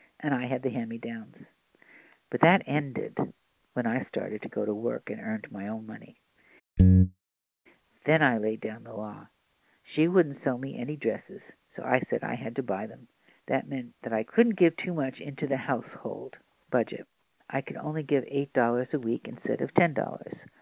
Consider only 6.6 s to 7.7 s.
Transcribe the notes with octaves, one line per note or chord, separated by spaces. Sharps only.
F#2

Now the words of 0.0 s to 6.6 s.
and I had the hand me downs. But that ended when I started to go to work and earned my own money.